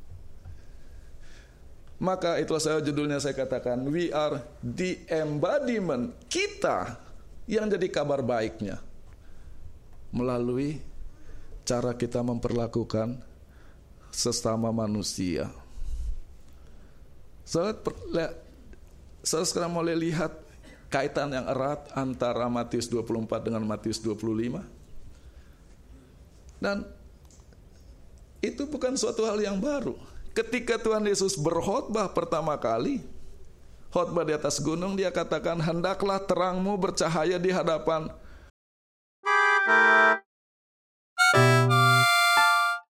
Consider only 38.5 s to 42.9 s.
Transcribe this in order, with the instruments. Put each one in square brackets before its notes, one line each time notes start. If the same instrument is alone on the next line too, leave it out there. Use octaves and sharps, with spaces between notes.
[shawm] G4 [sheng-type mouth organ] G#4 B5 D6
[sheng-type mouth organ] A3 E4 A#4 [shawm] G4
[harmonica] F#5 F6
[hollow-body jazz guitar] B2 G4 D5 [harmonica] E4
[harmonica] F5 D6
[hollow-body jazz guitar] A5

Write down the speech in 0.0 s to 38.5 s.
Maka itulah saya judulnya saya katakan we are the embodiment kita yang jadi kabar baiknya melalui cara kita memperlakukan sesama manusia. Saya, sekarang mulai lihat kaitan yang erat antara Matius 24 dengan Matius 25. Dan itu bukan suatu hal yang baru. Ketika Tuhan Yesus berkhotbah pertama kali, khotbah di atas gunung, dia katakan, "Hendaklah terangmu bercahaya di hadapan